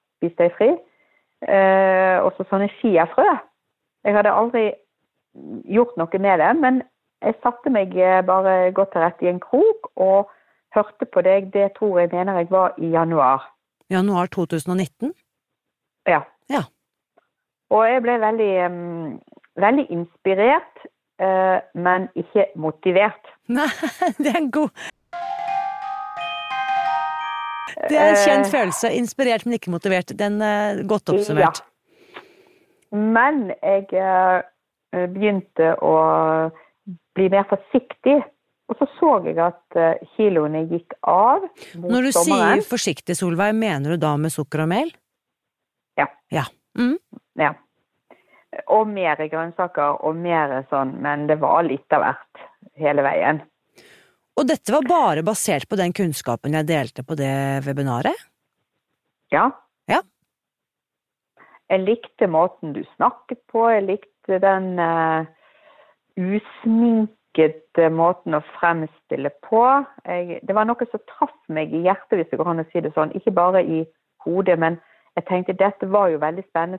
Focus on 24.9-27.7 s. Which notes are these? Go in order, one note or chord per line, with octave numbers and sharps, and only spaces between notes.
F5 C6 F6 G#6
G5
G#5
F5
G5 G#5 D6 G6 C7
G5 G#5 D#6 A#6
F5 D#6 A#6 D#7 G7
G5 C6 G6 C7
G5
F5
G5 A#5 D#6 A#6
D6 G#6 D7 G7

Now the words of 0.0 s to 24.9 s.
Spis deg fri. og så sånne chiafrø. Jeg hadde aldri gjort noe med det, men jeg satte meg eh, bare godt til rette i en krok og hørte på deg. Det tror jeg mener jeg var i januar. Januar 2019? Ja. ja. Og jeg ble veldig, um, veldig inspirert, men ikke motivert. Nei, det er en god